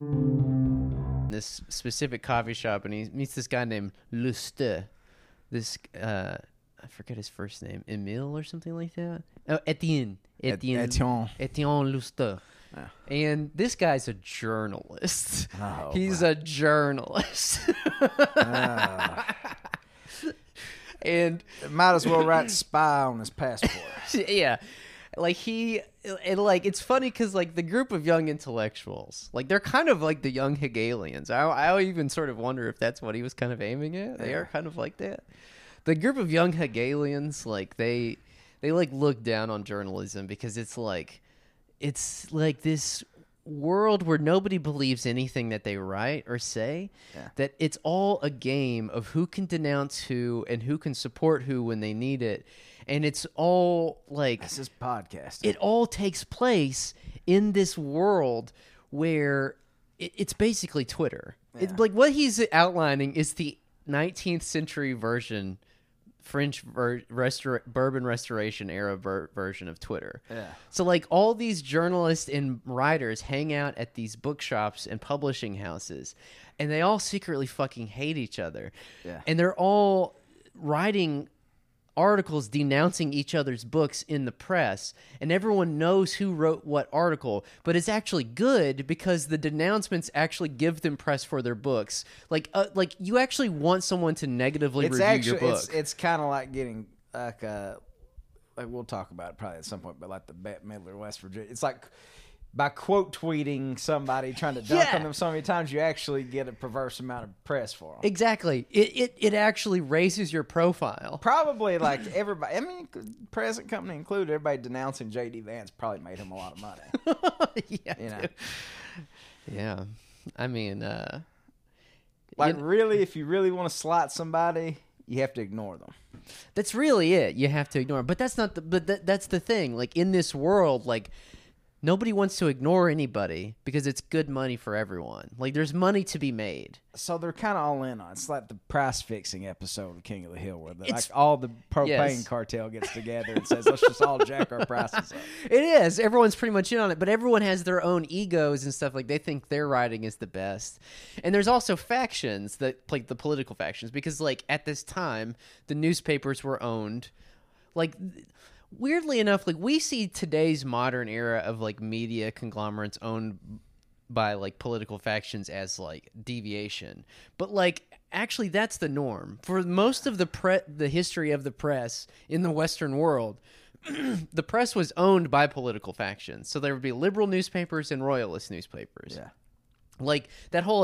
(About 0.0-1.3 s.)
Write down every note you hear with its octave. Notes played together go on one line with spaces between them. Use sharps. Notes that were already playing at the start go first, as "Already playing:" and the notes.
Already playing: D3
C3
C3
C2
C2